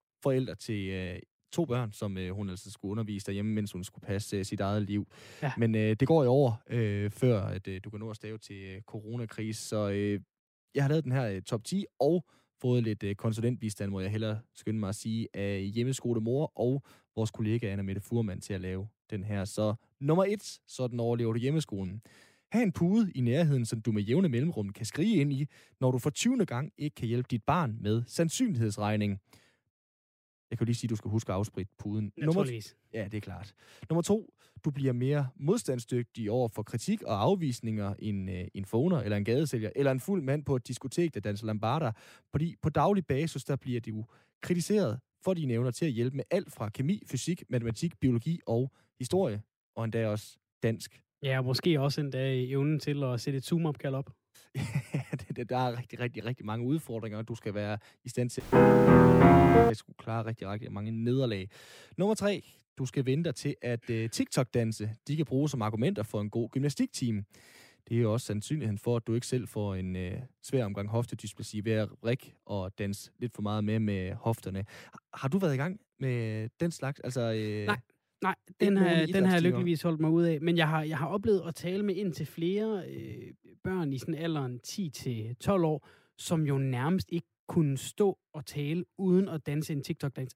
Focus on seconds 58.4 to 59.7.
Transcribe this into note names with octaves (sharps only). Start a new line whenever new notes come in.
C3 E3 G#3 B3
E2 B2 G3 B3
F2 C#3 F3
A#3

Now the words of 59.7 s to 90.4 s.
at skulle klare rigtig, rigtig mange nederlag. Nummer tre, du skal vente dig til, at uh, TikTok-danse, de kan bruges som argumenter for en god gymnastikteam. Det er jo også sandsynligheden for, at du ikke selv får en uh, svær omgang hoftedysplasi ved at rig og danse lidt for meget med med hofterne. Har du været i gang med den slags? Altså, uh, Nej, Nej, den, har, den har jeg lykkeligvis holdt mig ud af. Men jeg har, jeg har oplevet at tale med ind til flere øh, børn i sådan alderen 10-12 år, som jo nærmest ikke kunne stå og tale uden at danse en TikTok-dans.